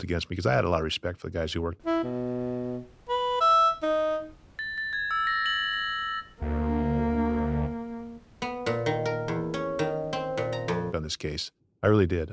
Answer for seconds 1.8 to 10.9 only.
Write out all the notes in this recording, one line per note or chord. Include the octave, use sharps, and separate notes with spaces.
E4
B2
B4
E5
D#4
A6
A6
G#6
E6
A#6
F#7
A#6
D2 A#3
B3
A#2
D#3
A#4
E2
C#4
D#3
C4
A#2
A#5
F2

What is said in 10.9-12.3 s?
on this case. I really did.